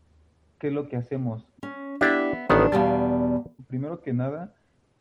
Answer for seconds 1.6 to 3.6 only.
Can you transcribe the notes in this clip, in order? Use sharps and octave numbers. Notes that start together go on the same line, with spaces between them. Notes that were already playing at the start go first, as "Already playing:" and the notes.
C#4
B3 D4 E4 G4 C5 E5
A1 D#3 B3 D4
E2 B2 G3 F5 A5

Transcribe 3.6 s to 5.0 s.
Primero que nada,